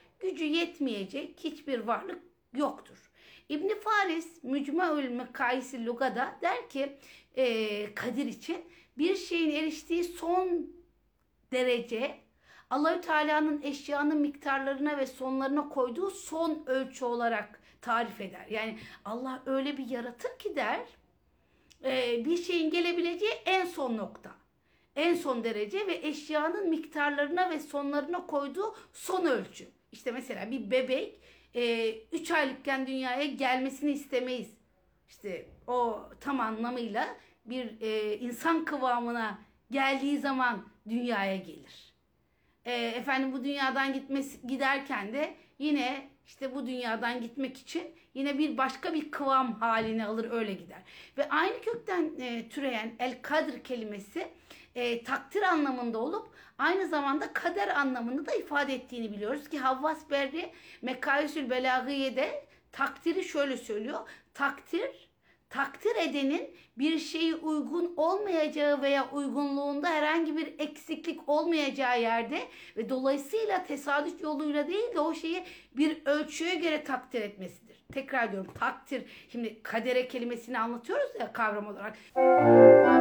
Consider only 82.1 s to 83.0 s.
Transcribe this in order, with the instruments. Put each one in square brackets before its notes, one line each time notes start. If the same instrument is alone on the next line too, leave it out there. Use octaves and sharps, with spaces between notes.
[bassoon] C4 [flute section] F4 F#5
[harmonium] A#2 [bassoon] D4
[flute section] G4 C5
[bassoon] F#2 [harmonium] C4 E4 F#5